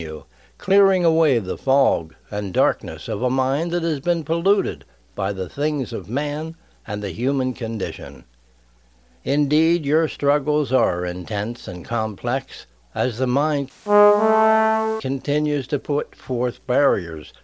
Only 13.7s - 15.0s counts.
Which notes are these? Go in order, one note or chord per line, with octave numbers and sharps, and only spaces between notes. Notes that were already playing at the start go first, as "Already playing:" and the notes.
G#3
A3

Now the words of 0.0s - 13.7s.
you, clearing away the fog and darkness of a mind that has been polluted by the things of man and the human condition. Indeed, your struggles are intense and complex as the mind